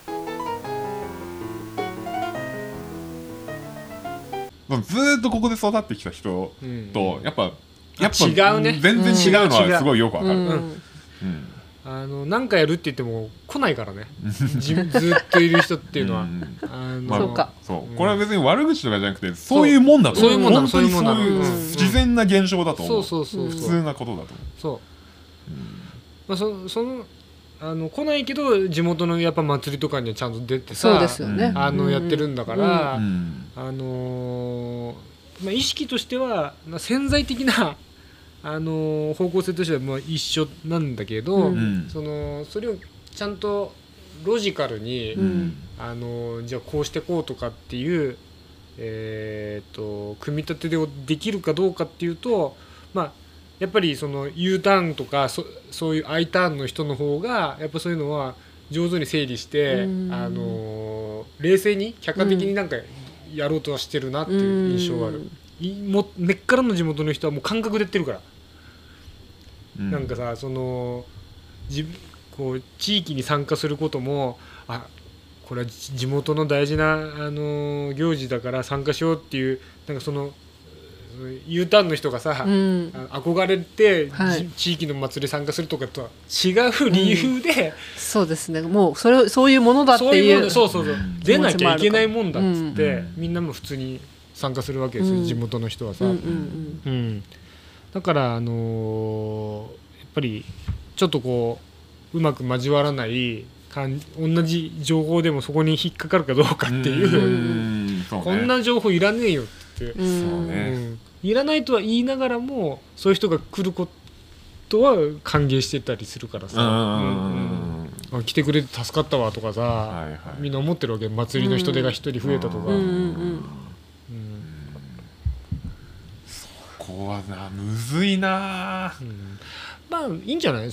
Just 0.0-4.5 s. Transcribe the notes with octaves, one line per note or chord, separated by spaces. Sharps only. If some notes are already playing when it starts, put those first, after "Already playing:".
E3 G#4 G#5
B3 A4 A5
B5
G#2 A#4 A#5
C3 G#4 G#5
G3
F2
F3
A2
A2
F#3 F#4 F#5
A2
F5
A2 F#5
F4 F5
C3 D#5
G#3
E2
E3
B3
A2
D3 D#5
E5
A3
D#5
G2
E5
C#3 F4 F5
B3
G4 G5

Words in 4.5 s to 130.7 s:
ずーっとここで育ってきた人うん。と、やっぱやっぱ違うね。全然違うのはすごいよくわかる、うん。うん。あの何かやるって言っても来ないからね。じずっといる人っていうのは、うん。あのまあそうか。そう。これは別に悪口とかじゃなくてそういうもんだと。思そういうもんなの本当にそういうもんなのいう自然な現象だと思う。そうそうそう普そう。通なことだと思そう、まあ、そそのあの来ないけど地元のやっぱ祭りとかにはちゃんと出てさそうですよね、うんあのやってるんだから、う、うん。あのーまあ、意識としてはまあ潜在的な、あのー方向性としてはまあ一緒なんだけど、うんうん。そのそれをちゃんとロジカルに、うん。あのーじゃあこうしてこうとかっていう、えー、と組み立てでできるかどうかっていうと、まあ、やっぱりその U ターンとかそそういう I ターンの人の方がやっぱそういうのは 上手に整理して、うん。あのー冷静に客観的になんかやろうとはしてるなっていう印象はある、いも根っからの地元の人はもう感覚でやってるから、うん。なんかさそのじこう地域に参加することもあこれは地地元の大事な、あのー行事だから参加しようっていうなんかその U ターンの人がさ、うん。あ憧れて、はい。じ地域の祭り参加するとかとは違う理由で、そうですね。もうそれそういうものだってそういうそうそうそう、うん。出なきゃいけないもんだっつって、うん。みんなも普通に参加するわけですよ、うん。地元の人はさ。うんうんうん。だから、あのーやっぱりちょっとこううまく交わらない感同じ情報でもそこに引っかかるかどうかっていう、うん。そうね。こんな情報いらねえよって、うんうん。そうね。うんいらないとは言いながらもそういう人が来ることは歓迎してたりするからさ、うんうん。来てくれて助かったわとかさ、はいはい。みんな思ってるわけ祭りの人手が一人増えたとか、うん。うんうんうん。ここはなむずいな。うん。まあいいんじゃない？